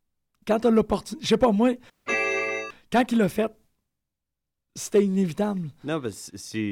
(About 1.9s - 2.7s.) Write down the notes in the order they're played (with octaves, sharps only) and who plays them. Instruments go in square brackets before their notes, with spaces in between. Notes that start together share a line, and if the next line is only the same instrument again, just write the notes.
[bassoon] A2 [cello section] G4 [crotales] D6 G#6 E7 [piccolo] C7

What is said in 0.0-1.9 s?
quand t'as l'opportunité. Je sais pas, moi,